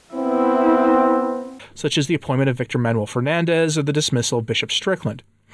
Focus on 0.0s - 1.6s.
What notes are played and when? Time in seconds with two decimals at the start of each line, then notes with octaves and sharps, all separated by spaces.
0.14 B3 C4 E4